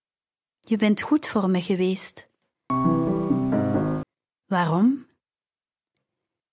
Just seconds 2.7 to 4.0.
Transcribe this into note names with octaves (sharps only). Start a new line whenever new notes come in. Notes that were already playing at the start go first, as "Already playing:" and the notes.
Already playing: C3 C#6
E3
G3
C3
G#2
G#1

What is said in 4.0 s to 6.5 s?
Waarom?